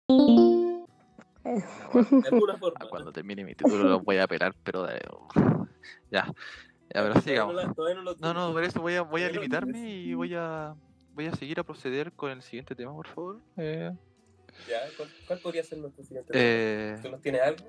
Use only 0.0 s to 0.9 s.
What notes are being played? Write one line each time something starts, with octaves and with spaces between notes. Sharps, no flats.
C4
D4
A#3
F4